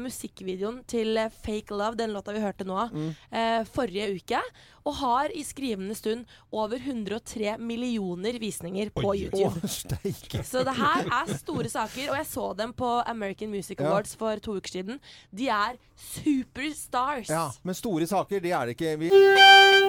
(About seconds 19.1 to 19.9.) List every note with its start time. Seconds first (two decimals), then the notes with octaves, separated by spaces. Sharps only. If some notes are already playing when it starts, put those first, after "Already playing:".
Already playing: G4
19.36 G5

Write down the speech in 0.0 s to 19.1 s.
musikkvideoen til Fake Love, den låta vi hørte nå, Mm. eh, forrige uke. Og har i skrivende stund over 103 millioner visninger på YouTube. Å. Så det her er store saker, og jeg så dem på American Music Ja. Awards for to uker siden. De er superstars. Ja, men store saker, det er det ikke. Vi,